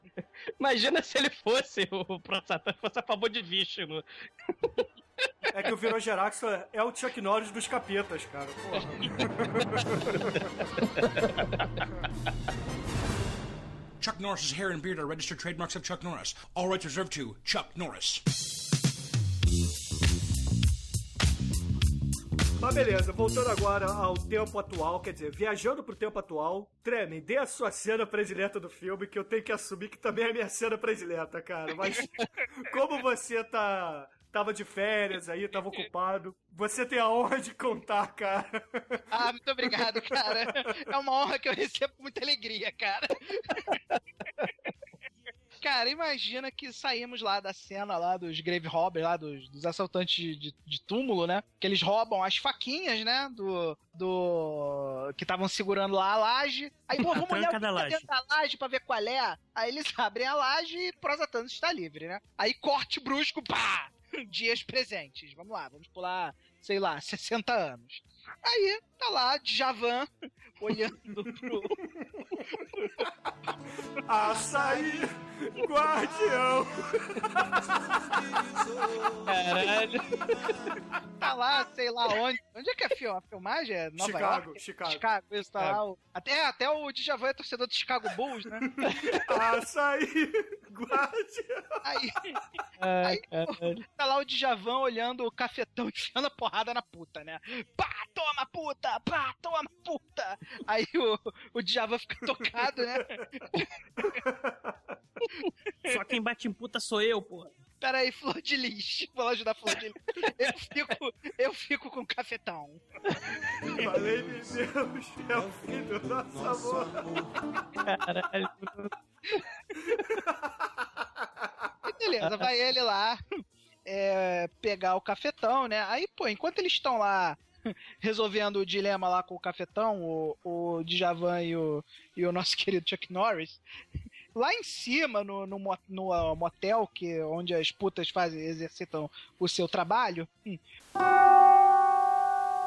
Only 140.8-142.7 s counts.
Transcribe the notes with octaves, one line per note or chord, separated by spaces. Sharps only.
F#4 G4